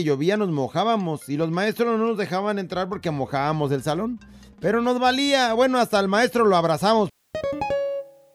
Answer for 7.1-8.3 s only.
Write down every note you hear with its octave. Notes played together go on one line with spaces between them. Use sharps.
D#5
C#5
D4
G#5
C#5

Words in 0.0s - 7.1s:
y llovía, nos mojábamos. Y los maestros no nos dejaban entrar porque mojábamos el salón. Pero nos valía. Bueno, hasta el maestro lo abrazamos